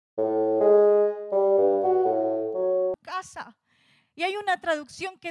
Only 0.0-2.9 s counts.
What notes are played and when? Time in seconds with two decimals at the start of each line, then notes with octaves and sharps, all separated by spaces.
0.18 A2
0.60 G#3
1.32 G3
1.58 G2
1.83 F#4
2.05 A2
2.54 F#3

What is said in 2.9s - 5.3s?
casa. Y hay una traducción que